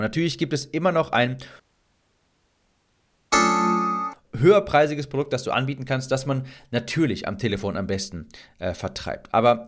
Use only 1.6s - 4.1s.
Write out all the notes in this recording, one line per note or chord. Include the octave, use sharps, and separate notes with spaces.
F#3 A3 C#4 D4 F4 A4 D#6